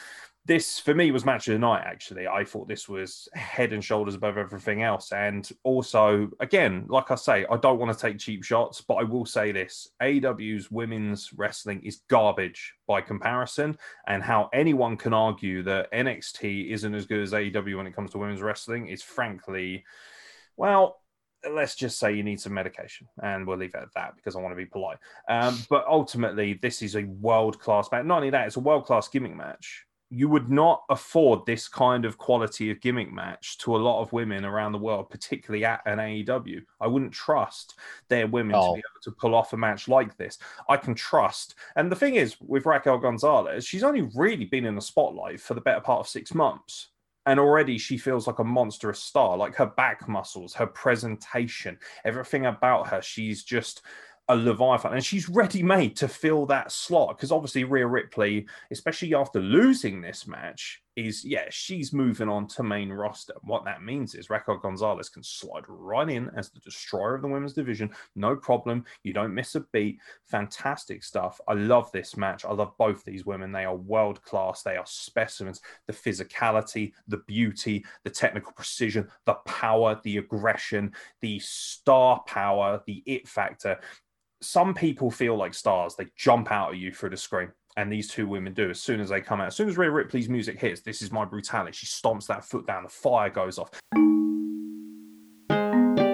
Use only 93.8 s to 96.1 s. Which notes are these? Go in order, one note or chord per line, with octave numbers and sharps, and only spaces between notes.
A3 D#4
G#3 C5
B3
G4 D5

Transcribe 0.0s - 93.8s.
this for me was match of the night actually. I thought this was head and shoulders above everything else. And also again like i say i don't want to take cheap shots but i will say this. AEW's women's wrestling is garbage by comparison. And how anyone can argue that nxt isn't as good as aew when it comes to women's wrestling is frankly well let's just say you need some medication. And we'll leave it at that because i want to be polite. Um, but ultimately this is a world-class match. Not only that it's a world-class gimmick match you would not afford this kind of quality of gimmick match to a lot of women around the world, particularly at an AEW. I wouldn't trust their women to oh. be able to pull off a match like this. I can trust. And the thing is, with Raquel Gonzalez, she's only really been in the spotlight for the better part of six months. And already she feels like a monstrous star, like her back muscles, her presentation, everything about her. She's just a Leviathan, and she's ready made to fill that slot because obviously Rhea Ripley, especially after losing this match, is yeah she's moving on to main roster. What that means is Raquel Gonzalez can slide right in as the destroyer of the women's division, no problem. You don't miss a beat. Fantastic stuff. I love this match. I love both these women. They are world class. They are specimens. The physicality, the beauty, the technical precision, the power, the aggression, the star power, the it factor some people feel like stars. They jump out at you through the screen. And these two women do as soon as they come out. As soon as Rhea Ripley's music hits, this is my brutality. She stomps that foot down, the fire goes off.